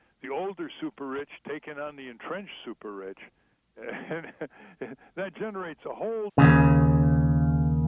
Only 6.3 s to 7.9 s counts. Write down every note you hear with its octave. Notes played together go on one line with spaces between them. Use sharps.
D#2 C#3